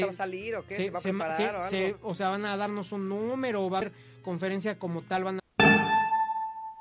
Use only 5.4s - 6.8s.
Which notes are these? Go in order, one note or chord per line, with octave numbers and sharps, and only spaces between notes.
A5